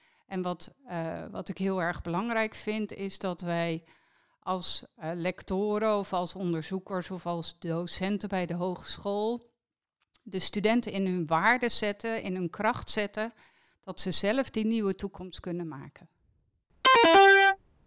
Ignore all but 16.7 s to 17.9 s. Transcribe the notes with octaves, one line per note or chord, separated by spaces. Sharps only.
C5
A#4
E4
G4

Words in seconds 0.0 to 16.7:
En wat, wat ik heel erg belangrijk vind, is dat wij als uh, lectoren of als onderzoekers of als docenten bij de hogeschool de studenten in hun waarde zetten, in hun kracht zetten, dat ze zelf die nieuwe toekomst kunnen maken.